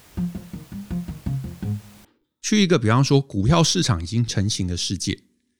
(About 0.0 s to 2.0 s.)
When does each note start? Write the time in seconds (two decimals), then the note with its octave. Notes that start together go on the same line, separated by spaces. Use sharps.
0.17 F3
0.35 F3
0.53 D#3
0.72 G3
0.91 F3
1.08 D#3
1.26 C#3
1.44 F2
1.62 G#2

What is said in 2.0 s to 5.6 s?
去一个，比方说股票市场已经成型的世界，